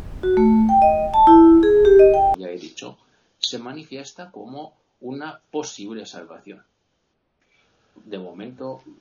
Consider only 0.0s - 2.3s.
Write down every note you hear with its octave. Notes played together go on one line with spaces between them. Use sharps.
F#4
A3
G5
D#5
A5
E4
G#4
G4
D#5
G5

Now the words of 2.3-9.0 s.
ya he dicho, se manifiesta como una posible salvación. De momento